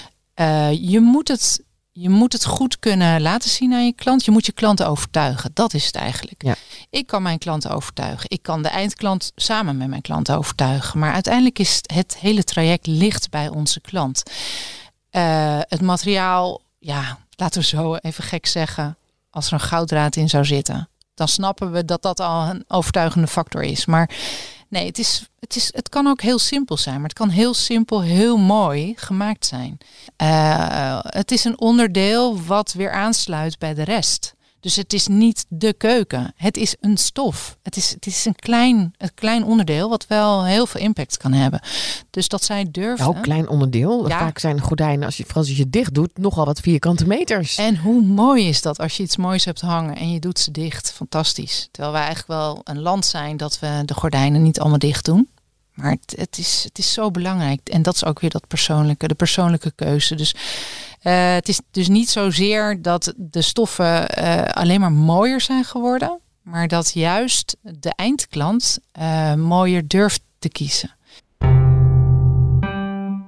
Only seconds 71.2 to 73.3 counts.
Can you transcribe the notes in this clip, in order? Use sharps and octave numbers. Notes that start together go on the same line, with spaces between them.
E1 C3
G3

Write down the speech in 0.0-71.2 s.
Uh, je moet het je moet het goed kunnen laten zien aan je klant. Je moet je klanten overtuigen. Dat is het eigenlijk. Ja. Ik kan mijn klanten overtuigen. Ik kan de eindklant samen met mijn klant overtuigen. Maar uiteindelijk is het hele traject ligt bij onze klant. Uh, het materiaal, ja, laten we zo even gek zeggen. Als er een gouddraad in zou zitten, dan snappen we dat dat al een overtuigende factor is. Maar Nee, het, is, het, is, het kan ook heel simpel zijn, maar het kan heel simpel, heel mooi gemaakt zijn. Uh, het is een onderdeel wat weer aansluit bij de rest. Dus het is niet de keuken. Het is een stof. Het is, het is een klein, een klein onderdeel wat wel heel veel impact kan hebben. Dus dat zij durven. Nou, klein onderdeel. Ja. Vaak zijn gordijnen, als je, vooral als je je dicht doet, nogal wat vierkante meters. En hoe mooi is dat als je iets moois hebt hangen en je doet ze dicht. Fantastisch. Terwijl wij eigenlijk wel een land zijn dat we de gordijnen niet allemaal dicht doen. Maar het, het, is, het is zo belangrijk. En dat is ook weer dat persoonlijke, de persoonlijke keuze. Dus uh, het is dus niet zozeer dat de stoffen uh, alleen maar mooier zijn geworden. Maar dat juist de eindklant uh, mooier durft te kiezen.